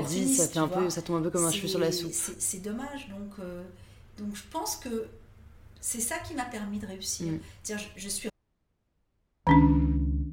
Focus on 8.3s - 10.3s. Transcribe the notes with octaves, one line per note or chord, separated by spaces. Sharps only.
C#2 D#3 C#4 D4